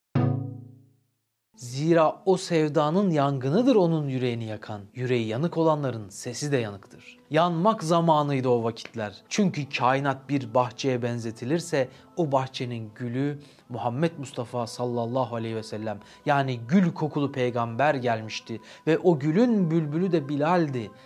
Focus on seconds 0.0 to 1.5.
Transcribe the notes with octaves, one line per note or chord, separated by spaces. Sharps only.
A2 C#3 A3 B3